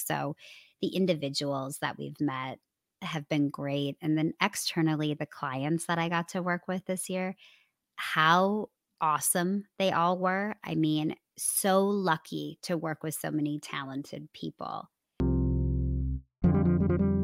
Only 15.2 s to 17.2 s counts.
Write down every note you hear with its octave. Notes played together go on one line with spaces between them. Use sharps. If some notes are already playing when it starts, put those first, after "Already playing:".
Already playing: C2 C3 F3
F2 D3 F3
G3
F3
G3
F3
G3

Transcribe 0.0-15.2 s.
So, the individuals that we've met have been great. And then externally, the clients that I got to work with this year, how awesome they all were. I mean, so lucky to work with so many talented people.